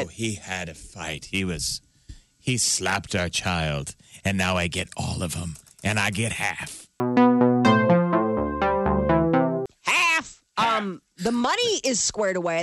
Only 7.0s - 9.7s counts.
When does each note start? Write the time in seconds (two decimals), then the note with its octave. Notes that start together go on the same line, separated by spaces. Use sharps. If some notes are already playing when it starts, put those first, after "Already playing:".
Already playing: B2
7.17 B3
7.41 B2
7.65 A2 C5
7.89 F3
8.13 A2
8.37 D2
8.62 G3
8.85 D2
9.09 E3
9.33 C3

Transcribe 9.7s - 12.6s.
Half. Um, the money is squared away.